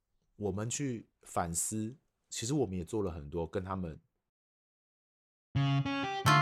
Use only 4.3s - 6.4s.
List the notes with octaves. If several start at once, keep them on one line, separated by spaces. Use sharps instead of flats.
C#3
C#4
G4
D3 A3 F4